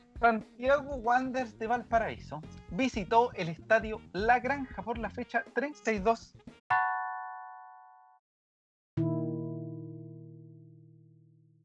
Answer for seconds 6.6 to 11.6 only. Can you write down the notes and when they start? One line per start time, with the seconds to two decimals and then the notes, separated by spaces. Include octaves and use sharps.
6.70 F#5 A5 B5 C#6 F#6 A6
8.97 A#2 D#3 E4